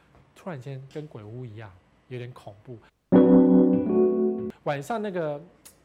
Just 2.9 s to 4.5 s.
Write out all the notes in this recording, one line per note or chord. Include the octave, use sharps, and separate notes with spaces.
F#3 C4 D4 F#4 B4
A3 F#4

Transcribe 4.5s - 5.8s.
晚上那个